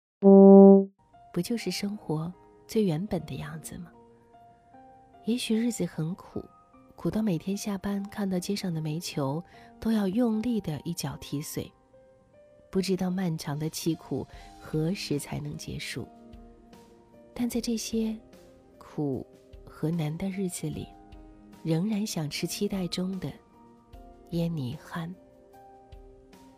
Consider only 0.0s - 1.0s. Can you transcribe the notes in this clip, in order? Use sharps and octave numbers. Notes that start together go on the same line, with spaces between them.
G3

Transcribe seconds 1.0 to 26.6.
不就是生活最原本的样子吗？也许日子很苦，苦到每天下班看到街上的煤球，都要用力的一脚踢碎。不知道漫长的凄苦何时才能结束。但在这些苦和难的日子里，仍然想吃期待中的烟泥憨。